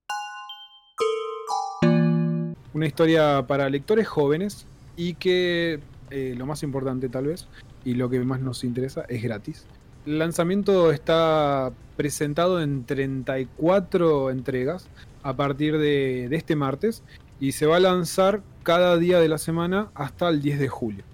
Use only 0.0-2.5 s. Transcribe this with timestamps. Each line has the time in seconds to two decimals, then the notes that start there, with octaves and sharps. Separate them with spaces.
0.09 G#5 C6 F#6 F7
0.49 G7
0.98 A4 A#4 C6 D#6 E6
1.47 G5 G#5 B5 D6
1.82 E3 A#3 F4 D5